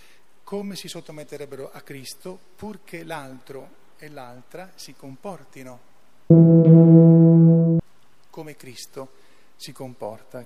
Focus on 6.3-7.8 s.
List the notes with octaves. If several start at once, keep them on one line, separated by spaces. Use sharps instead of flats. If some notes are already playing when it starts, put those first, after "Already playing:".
Already playing: E3
E3